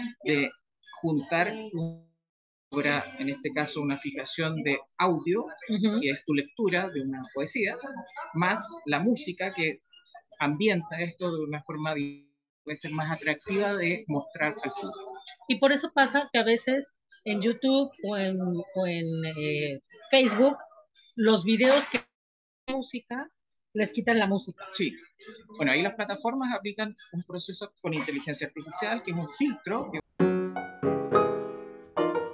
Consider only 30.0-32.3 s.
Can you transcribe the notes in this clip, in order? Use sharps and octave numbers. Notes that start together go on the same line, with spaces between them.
F#3 C#4
F#5
C#3 E3 G#3 G4
C3 E3 G#3 G#5 D#6
D#4 F4 A#4 D5 C6
A#4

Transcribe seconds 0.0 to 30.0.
de juntar una obra, en este caso una fijación de audio, que es tu lectura de una poesía, más la música que ambienta esto de una forma di- puede ser más atractiva de mostrar al público. Y por eso pasa que a veces en YouTube o en, o en eh, Facebook, los videos que música les quitan la música. Sí. Bueno, ahí las plataformas aplican un proceso con inteligencia artificial, que es un filtro que